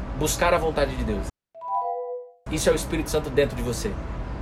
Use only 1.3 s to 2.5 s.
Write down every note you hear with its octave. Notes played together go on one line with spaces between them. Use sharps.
E5
B5
G5
F5
B4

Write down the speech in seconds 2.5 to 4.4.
Isso é o Espírito Santo dentro de você.